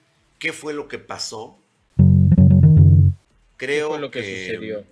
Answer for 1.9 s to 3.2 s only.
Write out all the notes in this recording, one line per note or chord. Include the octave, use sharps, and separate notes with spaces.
F#2 C#3 F#3
F3
F#2 C#3 F#3
F#3
D#3
F#2 C#3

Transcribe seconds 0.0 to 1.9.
¿Qué fue lo que pasó?